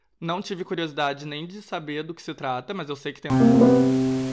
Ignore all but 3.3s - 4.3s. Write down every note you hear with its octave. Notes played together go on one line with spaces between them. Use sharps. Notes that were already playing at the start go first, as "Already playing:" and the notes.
Already playing: C3
A#3
A#3
B3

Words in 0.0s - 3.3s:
Não tive curiosidade nem de saber do que se trata, mas eu sei que tem